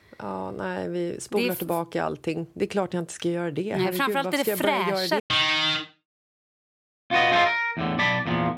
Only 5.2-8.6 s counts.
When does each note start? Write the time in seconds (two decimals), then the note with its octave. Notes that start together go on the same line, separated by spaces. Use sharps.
5.31 D#3
7.11 F4 F#4 B4 D#5
7.32 F4 G#4 A4 C5 D#5 F5
7.46 A#4
7.77 E2 A2 D3
7.98 B1 D5 A5 B5
8.26 E2 A#2 F3